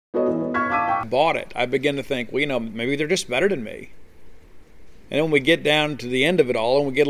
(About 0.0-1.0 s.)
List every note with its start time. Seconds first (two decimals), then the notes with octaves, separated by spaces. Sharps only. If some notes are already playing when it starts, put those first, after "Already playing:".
0.14 B3 F#4 A4 C#5 D#5
0.28 E3
0.41 B3
0.54 C#6 F6 G#6 B6
0.70 F5 A5 D6 E6 B6 D#7
0.88 G5 C#6